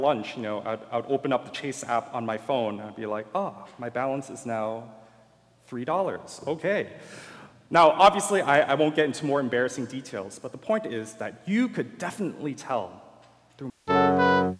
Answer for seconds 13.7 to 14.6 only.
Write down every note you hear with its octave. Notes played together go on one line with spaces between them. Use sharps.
F#2 C#3 F#3 A4
B4